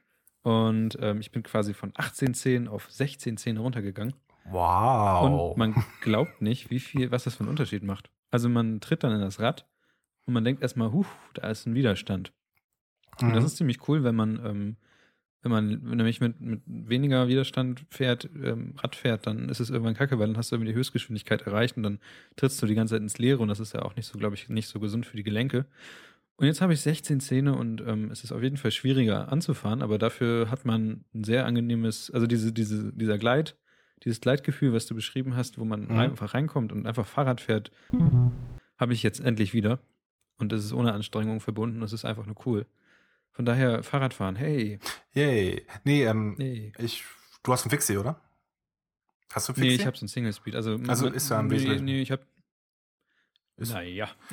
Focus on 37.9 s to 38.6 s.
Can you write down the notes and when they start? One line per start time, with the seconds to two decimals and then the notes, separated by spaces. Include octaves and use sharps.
37.93 B3
38.00 E3
38.06 C#3
38.12 B2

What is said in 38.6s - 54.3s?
habe ich jetzt endlich wieder. Und das ist ohne Anstrengung verbunden. Das ist einfach nur cool. Von daher Fahrradfahren, hey. Yay. Nee, ähm, nee. ich, du hast ein Fixie, oder? Hast du ein Fixie? Nee, ich habe so ein Single Speed. Also, also ist ja ein nee, nee, ich habe naja.